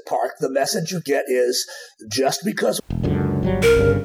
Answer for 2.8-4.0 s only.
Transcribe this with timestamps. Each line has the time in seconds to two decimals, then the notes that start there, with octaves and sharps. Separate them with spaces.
2.90 E1
3.03 C#2 F#2 D3
3.43 G1 F#3 G3
3.63 C2 A#4
3.77 G1 G2 C#3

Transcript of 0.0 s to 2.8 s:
Park, the message you get is just because